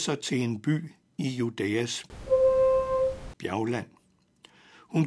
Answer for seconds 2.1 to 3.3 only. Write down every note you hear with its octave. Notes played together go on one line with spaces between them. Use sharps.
C5